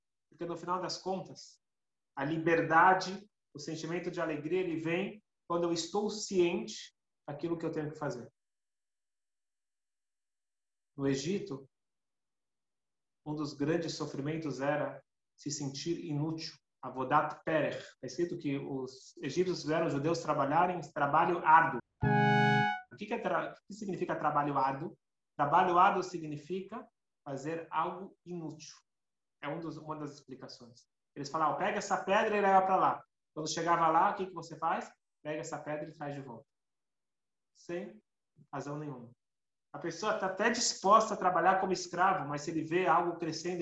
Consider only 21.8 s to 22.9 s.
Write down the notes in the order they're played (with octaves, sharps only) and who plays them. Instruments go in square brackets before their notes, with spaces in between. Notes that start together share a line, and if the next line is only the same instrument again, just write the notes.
[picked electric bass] C3 D#3 [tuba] G#3 [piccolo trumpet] F#5 [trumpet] G#5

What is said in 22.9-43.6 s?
O que, que, é tra... que significa trabalho árduo? Trabalho árduo significa fazer algo inútil. É um dos, uma das explicações. Eles falavam, pega essa pedra e leva para lá. Quando chegava lá, o que, que você faz? Pega essa pedra e traz de volta. Sem razão nenhuma. A pessoa está até disposta a trabalhar como escravo, mas se ele vê algo crescendo,